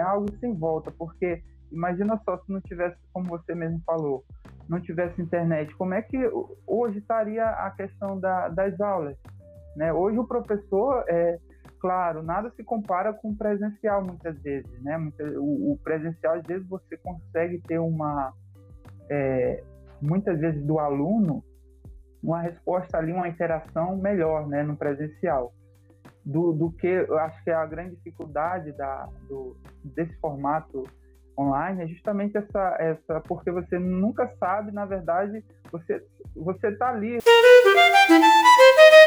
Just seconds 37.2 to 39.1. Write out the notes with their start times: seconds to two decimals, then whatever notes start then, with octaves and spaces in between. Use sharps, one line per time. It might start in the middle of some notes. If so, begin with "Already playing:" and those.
37.26 A#4
37.43 B4
37.64 G4
37.76 F5
37.93 G5
38.09 E4
38.22 A5
38.44 B5
38.58 C5
38.77 D#5
38.91 D#5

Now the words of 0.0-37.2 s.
Algo sem volta, porque imagina só se não tivesse, como você mesmo falou, não tivesse internet, como é que hoje estaria a questão da, das aulas? Né? Hoje o professor, é, claro, nada se compara com o presencial muitas vezes, né? O, o presencial às vezes você consegue ter uma, é, muitas vezes do aluno, uma resposta ali, uma interação melhor, né, no presencial. Do, do que eu acho que é a grande dificuldade da, do, desse formato online é justamente essa, essa porque você nunca sabe, na verdade, você você está ali,